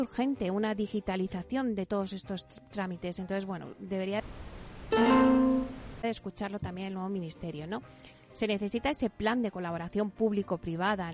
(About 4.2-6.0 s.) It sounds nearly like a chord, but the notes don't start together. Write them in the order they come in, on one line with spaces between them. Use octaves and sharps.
A4 A#3 A#4 C4 C5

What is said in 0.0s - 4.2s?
urgente una digitalización de todos estos trámites. Entonces, bueno, debería